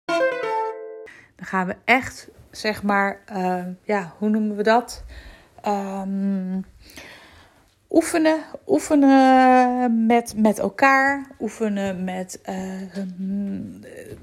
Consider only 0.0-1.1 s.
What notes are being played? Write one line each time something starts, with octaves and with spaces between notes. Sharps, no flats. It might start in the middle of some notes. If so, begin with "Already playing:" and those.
E4
C5
B4
A4